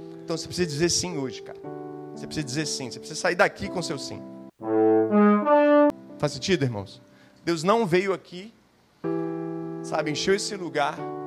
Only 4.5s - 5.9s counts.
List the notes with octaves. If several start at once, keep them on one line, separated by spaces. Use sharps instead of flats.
A2
G#3
D4